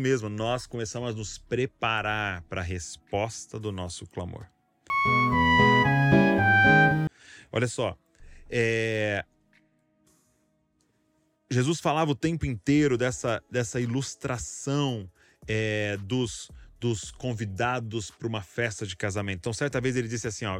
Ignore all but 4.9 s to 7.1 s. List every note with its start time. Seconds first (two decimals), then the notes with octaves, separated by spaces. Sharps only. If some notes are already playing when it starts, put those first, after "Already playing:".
Already playing: C#6
5.05 B2 G#3
5.32 E2 B5
5.58 B2 G#3 B3
5.85 C#3 G#5
6.12 G3 A#3 C#4 E4
6.38 G#2 G5
6.65 D#3 G#3 C#4
6.91 D#3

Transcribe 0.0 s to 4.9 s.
mesmo, nós começamos a nos preparar para a resposta do nosso clamor.